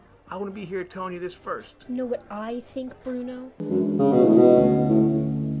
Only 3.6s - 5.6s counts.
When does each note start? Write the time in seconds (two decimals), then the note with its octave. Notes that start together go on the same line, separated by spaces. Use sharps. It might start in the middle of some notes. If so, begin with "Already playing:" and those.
Already playing: E3 G#3 D4 G#4 B4
3.70 F#2
3.99 C#3
4.12 B2
4.24 A2
4.37 B2
4.56 D2 D3 A3 C#4
4.89 A2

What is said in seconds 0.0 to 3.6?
I wouldn't be here telling you this first. Know what I think, Bruno?